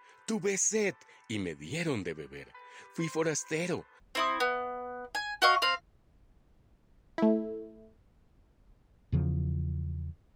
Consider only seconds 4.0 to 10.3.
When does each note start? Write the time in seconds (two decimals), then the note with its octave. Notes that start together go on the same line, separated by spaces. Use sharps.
4.15 C4 E4 D#6
4.40 B3
5.15 G#5
5.42 F#4 D#5 F5 C#6
5.62 C4 F5 F6
7.18 A3 E4
9.12 E2 C#3 F3